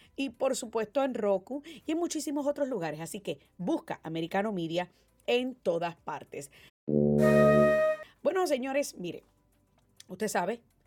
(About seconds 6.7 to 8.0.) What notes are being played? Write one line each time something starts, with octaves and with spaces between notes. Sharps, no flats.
D2
D#5